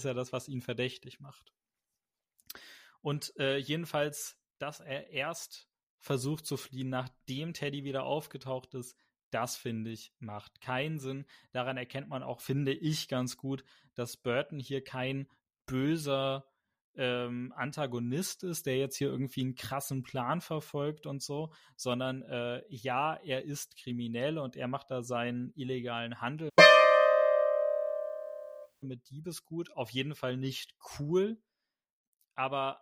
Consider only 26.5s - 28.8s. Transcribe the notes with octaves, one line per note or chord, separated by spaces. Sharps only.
C5 D5 D#5